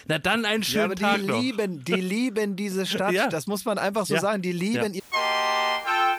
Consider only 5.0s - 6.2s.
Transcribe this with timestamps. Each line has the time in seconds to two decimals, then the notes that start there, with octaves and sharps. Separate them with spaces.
5.13 A#3 F#4 G4 D#5 A5 C6
5.85 F4 A4 G5